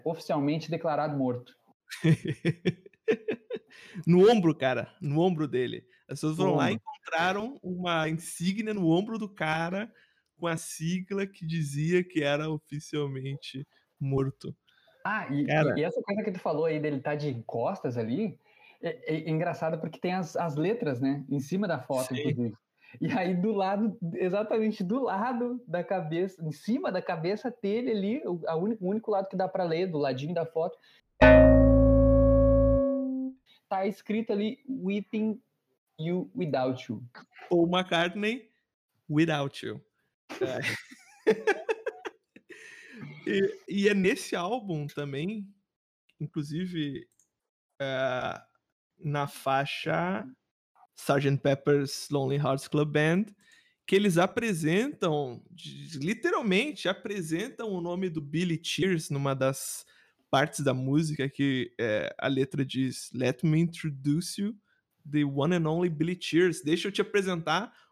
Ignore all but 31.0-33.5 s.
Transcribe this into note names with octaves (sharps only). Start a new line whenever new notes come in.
A1 C4 C#5 D#5 A5